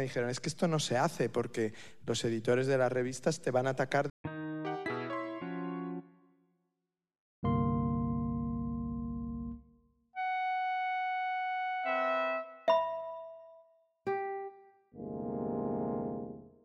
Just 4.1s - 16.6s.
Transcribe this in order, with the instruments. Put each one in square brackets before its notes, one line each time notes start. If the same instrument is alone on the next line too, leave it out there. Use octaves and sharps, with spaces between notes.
[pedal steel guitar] D#3 D#4
[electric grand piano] G4 F#5
[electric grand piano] B2 G#4 B6 [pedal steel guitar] E4 E6
[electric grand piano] C#5 C6
[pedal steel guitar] F3 C#4 F#4
[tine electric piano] G1 C2 A#3 C6
[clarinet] F#5
[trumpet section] C4 B4 E5
[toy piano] E5 B5
[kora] G4
[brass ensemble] G1 E2 C3 G#3 A#3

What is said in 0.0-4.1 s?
dijeron, es que esto no se hace porque los editores de las revistas te van a atacar